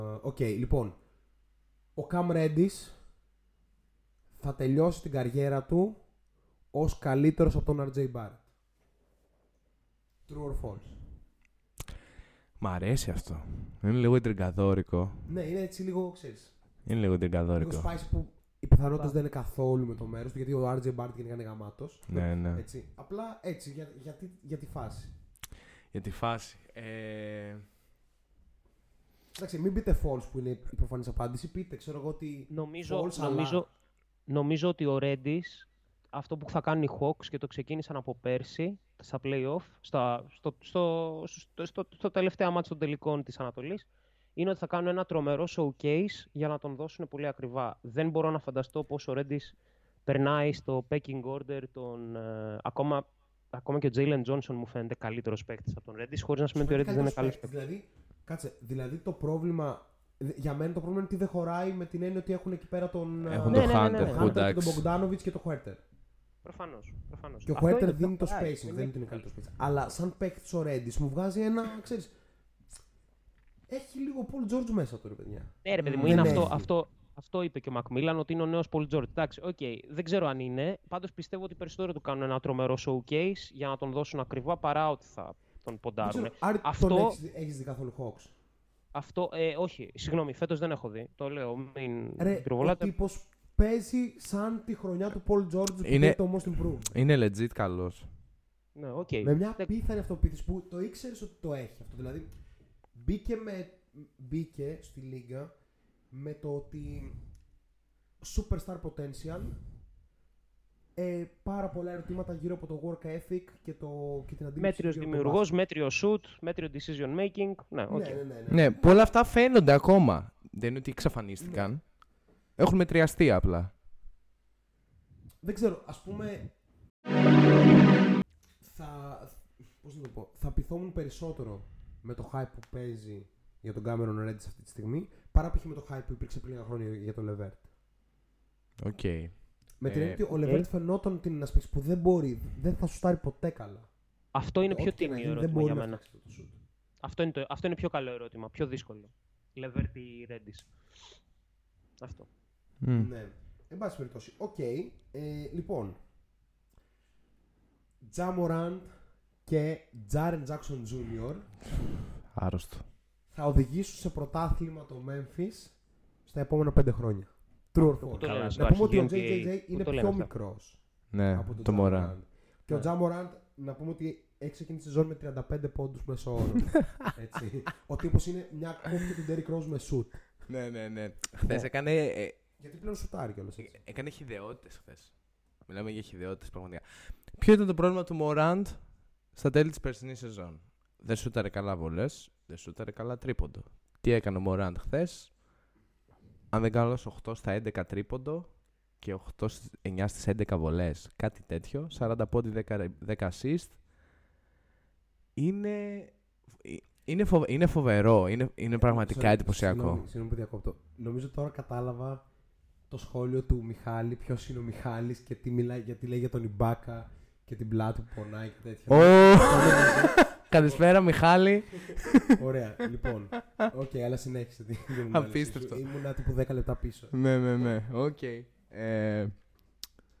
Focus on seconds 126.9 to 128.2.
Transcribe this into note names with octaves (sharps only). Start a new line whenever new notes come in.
D3 F#3 G3 B3 D#4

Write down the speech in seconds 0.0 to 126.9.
Οκ, λοιπόν. Ο Cam Reddish θα τελειώσει την καριέρα του ως καλύτερος από τον RJ Barrett. True or false; Μ' αρέσει αυτό. Είναι λίγο τριγκαδόρικο. Ναι, είναι έτσι λίγο, ξέρεις, Είναι λίγο Λίγο τριγκαδόρικο. spicy που οι πιθανότητε δεν είναι καθόλου με το μέρος του γιατί ο RJ Barrett γενικά είναι γαμάτος. Ναι, ναι. Έτσι. Απλά έτσι για, για, τη, για τη φάση. Για τη φάση. Ε... Εντάξει, μην πείτε false που είναι η προφανής απάντηση. Πείτε, ξέρω εγώ ότι. Νομίζω, false, αλλά- νομίζω, νομίζω ότι ο Ρέντις, αυτό που θα κάνουν οι Hawks και το ξεκίνησαν από πέρσι, στα play-off, στα, στο, στο, στο, στο, στο τελευταίο μάτσο των τελικών της Ανατολής, είναι ότι θα κάνουν ένα τρομερό showcase για να τον δώσουν πολύ ακριβά. Δεν μπορώ να φανταστώ πώς ο Ρέντις περνάει στο pecking order των... ε, ακόμα, ακόμα και ο Jalen Johnson μου φαίνεται καλύτερος παίκτης από τον Ρέντις, χωρίς να σημαίνει ότι ο Ρέντις δεν είναι καλός Καλύτερος παίκτης. παίκτης. Δηλαδή, κάτσε, δηλαδή το πρόβλημα. Για μένα το πρόβλημα είναι ότι δεν χωράει με την έννοια ότι έχουν εκεί πέρα τον. Έχουν ε, Ναι, τον ναι, ναι, Hunter ναι. που Hunter και τον εντάξει. Bogdanovic και τον Huerter. Προφανώς, προφανώς. Και ο Αυτό Huerter είναι δίνει πιο το χωράει. spacing, Είναι- δεν είναι ότι είναι καλύτερο spacing. Αλλά σαν παίκτης ο Reddish μου βγάζει ένα, ξέρεις, Έχει λίγο Paul George μέσα του, ρε παιδιά. Ναι, ρε παιδί μου, Δεν είναι έχει. αυτό, αυτό, αυτό είπε και ο McMillan, ότι είναι ο νέος Paul George. Εντάξει, οκ, δεν ξέρω αν είναι. Πάντως πιστεύω ότι περισσότερο του κάνουν ένα τρομερό showcase για να τον δώσουν ακριβά παρά ότι θα τον Δεν ποντάρουν. ξέρω, Άρη, Αυτό, τον έχεις, δει- έχεις δει καθόλου Hawks; αυτό ε, όχι, συγγνώμη, φέτος δεν έχω δει. Το λέω, μην Ρε, ο πυροβολάτε. Τύπος παίζει σαν τη χρονιά του Paul George που Είναι- είναι... το Most Improved. Είναι legit καλός. Ναι, οκ. Με μια Δεν- απίθανη αυτοποίθηση που το ήξερες ότι το έχει αυτό. Δηλαδή μπήκε, με, μπήκε στη λίγκα με το ότι superstar potential ε, πάρα πολλά ερωτήματα γύρω από το work ethic και, το, και την αντίληψη Μέτριος γύρω από το δημιουργός, μπάσκετ. μέτριο shoot, μέτριο decision making. Ναι, οκ. Ναι, ναι, ναι, ναι. Ναι, πολλά αυτά φαίνονται ακόμα. Δεν είναι ότι εξαφανίστηκαν. Έχουν μετριαστεί απλά. Δεν ξέρω, ας πούμε